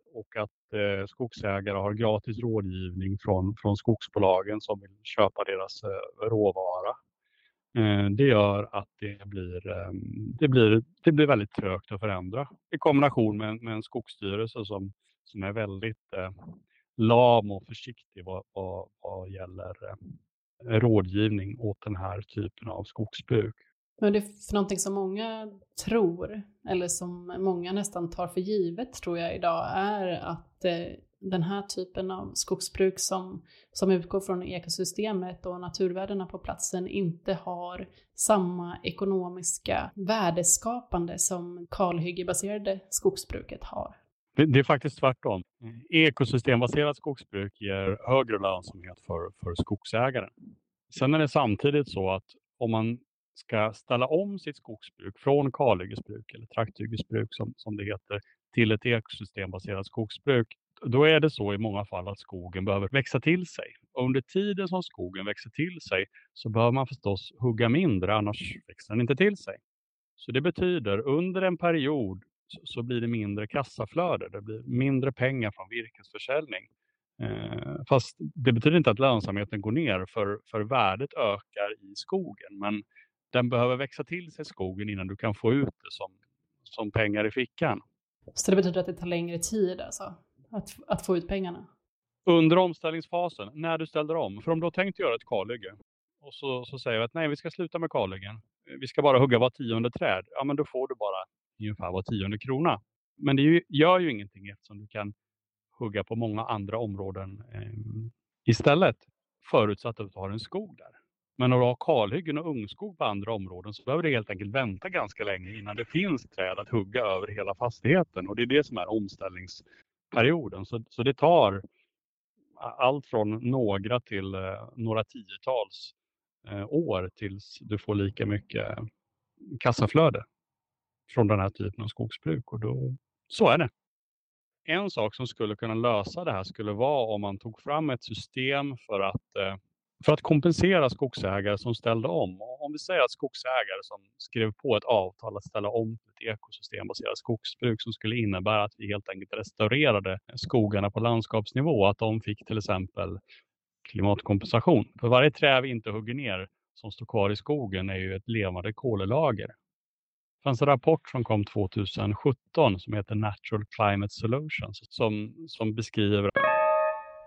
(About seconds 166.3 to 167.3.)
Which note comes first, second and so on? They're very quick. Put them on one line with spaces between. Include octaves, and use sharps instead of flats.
C#5 C#6 D#5 A5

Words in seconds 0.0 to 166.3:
och att eh, skogsägare har gratis rådgivning från, från skogsbolagen som vill köpa deras eh, råvara. Eh, det gör att det blir, eh, det, blir, det blir väldigt trögt att förändra i kombination med, med en skogsstyrelse som, som är väldigt eh, lam och försiktig vad, vad, vad gäller eh, rådgivning åt den här typen av skogsbruk. Men det är för någonting som många tror, eller som många nästan tar för givet tror jag idag, är att eh, den här typen av skogsbruk som, som utgår från ekosystemet och naturvärdena på platsen inte har samma ekonomiska värdeskapande som kalhyggebaserade skogsbruket har. Det, det är faktiskt tvärtom. Ekosystembaserat skogsbruk ger högre lönsamhet för, för skogsägaren. Sen är det samtidigt så att om man ska ställa om sitt skogsbruk från kalhyggesbruk eller trakthyggesbruk som, som det heter till ett ekosystembaserat skogsbruk. Då är det så i många fall att skogen behöver växa till sig. Och under tiden som skogen växer till sig så behöver man förstås hugga mindre annars växer den inte till sig. Så det betyder under en period så blir det mindre kassaflöde. Det blir mindre pengar från virkesförsäljning. Eh, fast det betyder inte att lönsamheten går ner för, för värdet ökar i skogen. Men den behöver växa till sig skogen innan du kan få ut det som, som pengar i fickan. Så det betyder att det tar längre tid alltså, att, att få ut pengarna? Under omställningsfasen, när du ställer om. För om du har tänkt göra ett kalhygge och så, så säger vi att nej, vi ska sluta med kalhyggen. Vi ska bara hugga var tionde träd. Ja, men då får du bara ungefär var tionde krona. Men det ju, gör ju ingenting eftersom du kan hugga på många andra områden eh, istället. Förutsatt att du har en skog där. Men när du har kalhyggen och ungskog på andra områden så behöver du helt enkelt vänta ganska länge innan det finns träd att hugga över hela fastigheten. Och det är det som är omställningsperioden. Så, så det tar allt från några till eh, några tiotals eh, år tills du får lika mycket kassaflöde från den här typen av skogsbruk. Och då, så är det. En sak som skulle kunna lösa det här skulle vara om man tog fram ett system för att eh, för att kompensera skogsägare som ställde om. Om vi säger att skogsägare som skrev på ett avtal att ställa om till ett ekosystembaserat skogsbruk som skulle innebära att vi helt enkelt restaurerade skogarna på landskapsnivå. Att de fick till exempel klimatkompensation. För varje träd vi inte hugger ner som står kvar i skogen är ju ett levande kolelager. Det fanns en rapport som kom 2017 som heter Natural Climate Solutions som, som beskriver